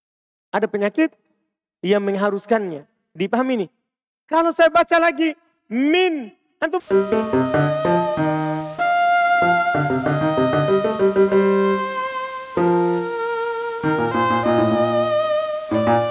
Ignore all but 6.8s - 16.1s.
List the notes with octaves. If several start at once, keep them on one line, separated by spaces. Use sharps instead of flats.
G3 D#5
A3
C3
D3
F3
D#3
F5
F3
D3
C3
D3 D#5
D#3
C3
D3
G3
A3
G3
G3
G3 C5
F3 A#4
D#3 A#4
A#2
A#2 C5
A#2
A#2 D#5
A2
A#2
A2 D5
A#2